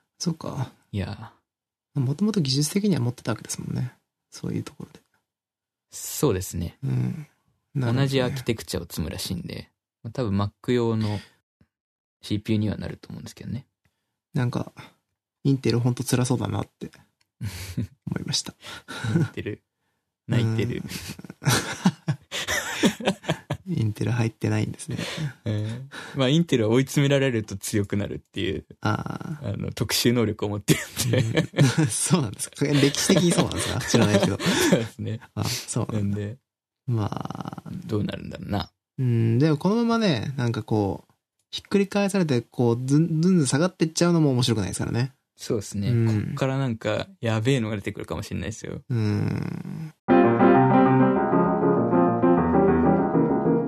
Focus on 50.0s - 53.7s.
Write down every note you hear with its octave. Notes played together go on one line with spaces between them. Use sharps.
G3 C4 F4
A#2
G3 C4 F4
C3
G3 C4
C3
G3 C4
C#2
C#3 F3 G#3
C#2
C#3 F3 G#3
A#2
F3 C4 F4
A#2
F3 C4 F4
E2
E3 G3 C#4 G4
E2
E3 G3 C#4 G4
C#2
C#3 E3 A#3
C#2
C#3 E3 A#3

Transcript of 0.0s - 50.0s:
そうか。いやもともと技術的には持ってたわけですもんね。そういうところで。ー、そうですね。うん。ね同じアーキテクチャを積むらしいんで、まあ、多分 Mac 用の CPU にはなると思うんですけどね。なんか、インテルほんと辛そうだなって思いました。泣いてる。泣いてる。インテル入ってないんですね。うんまあ、インテルは追い詰められると強くなるっていう、ああ。あの、特殊能力を持ってるんで。うん そうなんですか歴史的にそうなんですか？知らないけど。そうですね。あ、そうなんで、まあ、どうなるんだろうな。うん、でもこのままね、なんかこう、ひっくり返されて、こう、ずんずんずん下がってっちゃうのも面白くないですからね。そうですね。うんこっからなんか、やべえのが出てくるかもしれないですよ。うん。